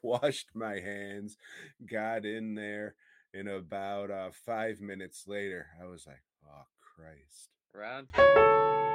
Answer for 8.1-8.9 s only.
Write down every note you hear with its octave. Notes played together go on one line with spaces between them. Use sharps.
C#5
A4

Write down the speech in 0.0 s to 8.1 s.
washed my hands, got in there, and about uh, five minutes later, I was like, oh Christ. Round